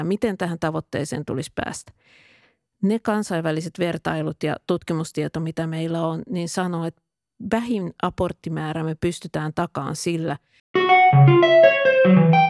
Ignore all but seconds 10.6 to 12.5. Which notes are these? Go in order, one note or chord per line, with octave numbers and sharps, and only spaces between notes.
F#4
F#5
C#3
F4
E5
C#5
C5
F#3
E3
G5